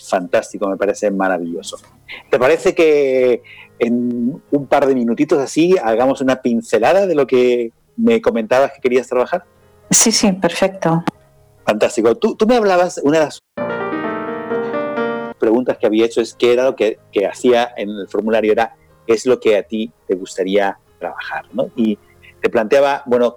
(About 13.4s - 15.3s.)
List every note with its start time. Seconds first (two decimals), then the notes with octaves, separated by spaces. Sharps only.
13.57 A#1 A#2 F3 D5
13.70 A#4
13.80 G4
13.92 D#4
14.04 A3
14.27 A#3
14.50 D2 C3 D#3 A#3
14.73 D4
14.97 A#3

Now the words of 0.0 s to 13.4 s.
fantástico, me parece maravilloso. ¿Te parece que en un par de minutitos así hagamos una pincelada de lo que me comentabas que querías trabajar? Sí, sí, perfecto. Fantástico. Tú, me hablabas, una de las